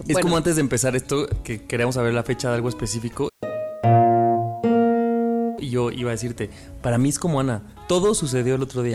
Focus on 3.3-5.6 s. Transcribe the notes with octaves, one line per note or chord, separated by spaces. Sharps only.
D#5
A#2
A#3